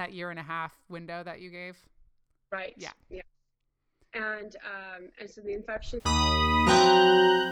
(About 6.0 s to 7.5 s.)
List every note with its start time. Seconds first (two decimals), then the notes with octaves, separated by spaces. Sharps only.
6.05 D#2 B5 D#6
6.66 F3 F#3 C4 E4 A#5 F#6 G6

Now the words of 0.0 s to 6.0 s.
that year and a half window that you gave? Right. Yeah. Yeah. And um, and so the infection